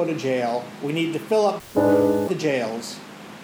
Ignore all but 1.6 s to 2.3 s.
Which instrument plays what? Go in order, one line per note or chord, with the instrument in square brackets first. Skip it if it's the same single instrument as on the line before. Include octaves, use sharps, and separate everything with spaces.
[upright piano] G#2 G#3 D4 G#4 B4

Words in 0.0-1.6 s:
to jail. We need to fill up